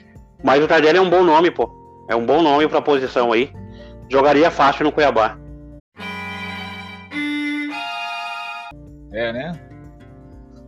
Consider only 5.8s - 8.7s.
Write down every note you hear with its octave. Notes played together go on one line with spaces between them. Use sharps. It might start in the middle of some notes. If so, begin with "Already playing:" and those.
F#2 G#3 G5 B5
D4 A6 A#6
F5 G#5 A#5 D#6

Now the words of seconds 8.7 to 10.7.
É, né?